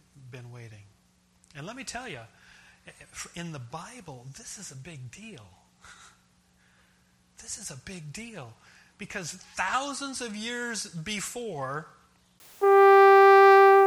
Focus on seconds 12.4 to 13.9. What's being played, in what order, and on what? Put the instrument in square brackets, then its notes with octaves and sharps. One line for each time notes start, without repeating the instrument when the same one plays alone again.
[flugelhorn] G4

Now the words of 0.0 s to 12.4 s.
been waiting. And let me tell you, in the Bible, this is a big deal. This is a big deal because thousands of years before,